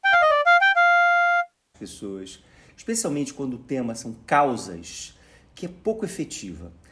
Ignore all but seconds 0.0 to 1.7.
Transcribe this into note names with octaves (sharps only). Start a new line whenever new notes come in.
G5
F5
D#5
D5
F5
G5
F5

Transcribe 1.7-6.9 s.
pessoas, especialmente quando o tema são causas, que é pouco efetiva.